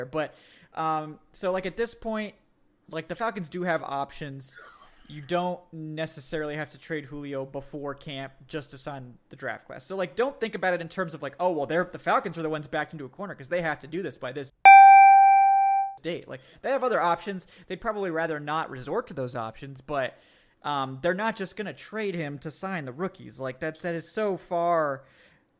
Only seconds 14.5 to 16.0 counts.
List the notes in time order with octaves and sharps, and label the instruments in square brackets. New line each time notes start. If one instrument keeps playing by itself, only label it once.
[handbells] G5